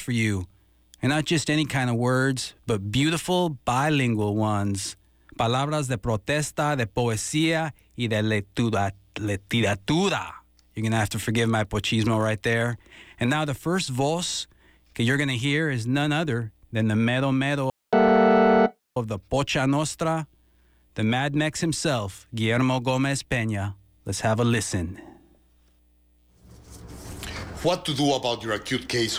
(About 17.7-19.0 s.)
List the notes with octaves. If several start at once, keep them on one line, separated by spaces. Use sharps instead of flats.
G3 A#3 A4 E5 F#5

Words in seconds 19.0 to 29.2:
of the Pocha Nostra, the Mad Mex himself, Guillermo Gomez Pena. Let's have a listen. What to do about your acute case